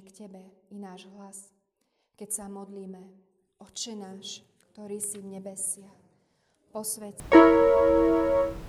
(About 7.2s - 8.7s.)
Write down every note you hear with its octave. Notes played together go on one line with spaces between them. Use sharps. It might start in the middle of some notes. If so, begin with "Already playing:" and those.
E4 A#4 C#5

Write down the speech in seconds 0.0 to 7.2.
k Tebe i náš hlas, keď sa modlíme, Oče náš, ktorý si v nebesiach, posved